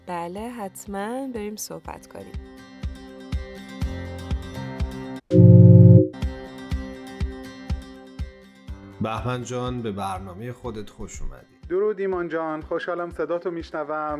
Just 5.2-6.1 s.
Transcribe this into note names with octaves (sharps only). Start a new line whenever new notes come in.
G#2 B2 F3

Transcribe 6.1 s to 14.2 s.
بهمن جان به برنامه خودت خوش اومدی درود ایمان جان خوشحالم صداتو میشنوم.